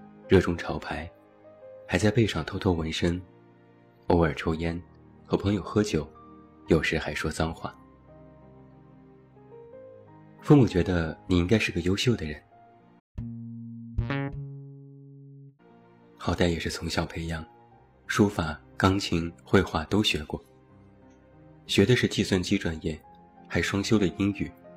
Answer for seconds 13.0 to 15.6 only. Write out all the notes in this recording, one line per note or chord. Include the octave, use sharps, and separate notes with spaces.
A#2
A#2
C#3
C#3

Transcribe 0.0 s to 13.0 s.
热衷潮牌，还在背上偷偷纹身，偶尔抽烟，和朋友喝酒，有时还说脏话。父母觉得你应该是个优秀的人，